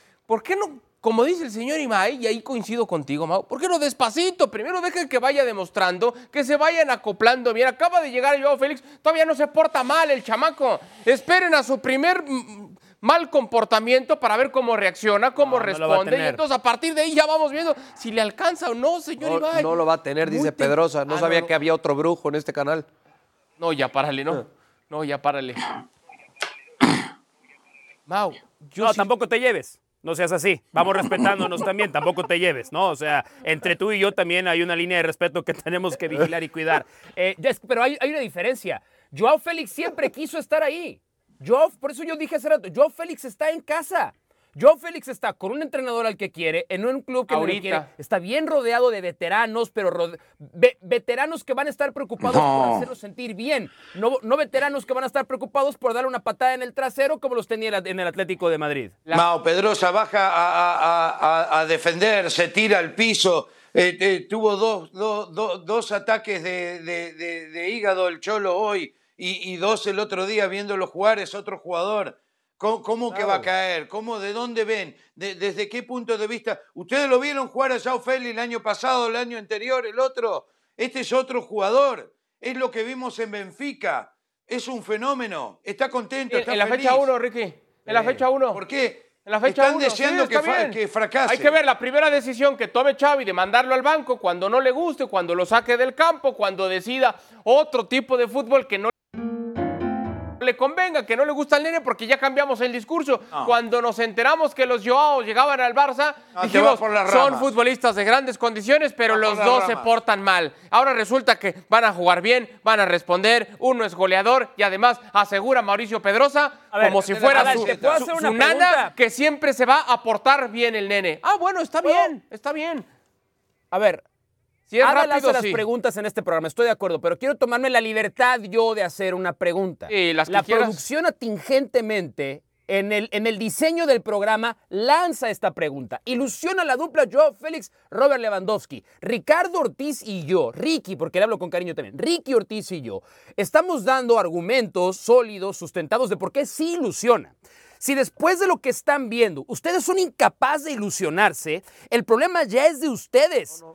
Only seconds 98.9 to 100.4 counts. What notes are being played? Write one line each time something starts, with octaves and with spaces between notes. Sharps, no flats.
A3 A#3
G2 D#3 E3 C#4 D#4 F4
A3 B3 C4 F4
E2 G#2 D4 E4